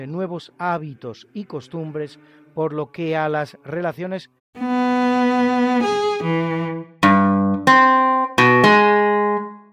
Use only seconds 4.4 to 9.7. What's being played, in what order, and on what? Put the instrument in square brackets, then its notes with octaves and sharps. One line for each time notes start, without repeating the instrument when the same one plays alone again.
[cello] B3
G#4
E3
[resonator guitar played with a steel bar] G2
C4
B2
G#3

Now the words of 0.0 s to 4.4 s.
de nuevos hábitos y costumbres por lo que a las relaciones